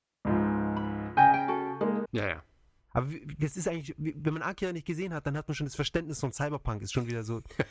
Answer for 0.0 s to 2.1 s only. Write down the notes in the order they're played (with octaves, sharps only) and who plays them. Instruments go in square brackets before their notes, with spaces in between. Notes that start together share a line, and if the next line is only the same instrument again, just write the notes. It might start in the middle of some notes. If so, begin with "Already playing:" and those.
[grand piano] C#2 G#2 F3
[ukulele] B5
[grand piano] C#3 G6 [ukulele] D#5 G5 G#5
[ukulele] G5
F#4 A4
[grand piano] G#3 A#3 [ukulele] D#4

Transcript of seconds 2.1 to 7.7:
Ja, ja. Aber das ist eigentlich, wenn man Akira nicht gesehen hat, dann hat man schon das Verständnis von Cyberpunk, ist schon wieder so